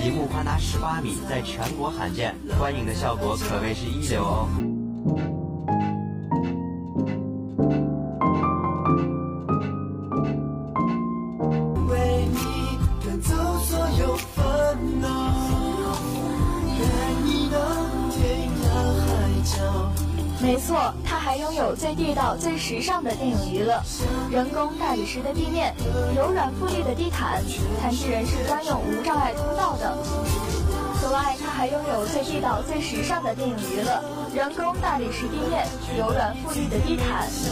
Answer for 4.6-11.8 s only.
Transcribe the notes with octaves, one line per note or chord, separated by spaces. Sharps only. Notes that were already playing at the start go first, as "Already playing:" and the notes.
Already playing: A#1 A#2 G#3
G1 F2 C3 D#3
G#1 G#2 D#3 G#5
F2 C3 F3 A#3 A#5
G#1 G#2 G3 C4
D2 D3 G3 C4
F1 F2 C3 D#3 C6
D6
C6
F2 D3 F3 C4 D6
G2 D3 G#3 C4 D#6
D2 D3 G#3 C4 D6
A#1 A#2 F3 C6
D#2 D#3 A#3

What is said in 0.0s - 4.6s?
荧幕宽达十八米，在全国罕见，观影的效果可谓是一流哦。